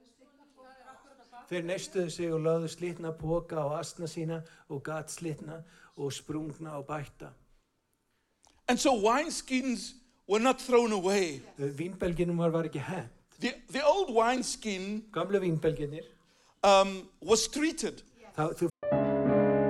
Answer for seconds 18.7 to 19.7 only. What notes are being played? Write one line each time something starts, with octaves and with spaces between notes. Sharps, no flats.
D5
C#2 C#3 G#3 D4 E5
C#2 C#3 G#3 D4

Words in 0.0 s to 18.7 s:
Þeir neistuðu sig og lögðu slitna póka á asna sína og gat slitna og sprungna og bætta. And so wineskins were not thrown away. Vínbelginum var, var ekki hent. The, the old wineskin um, was treated. þau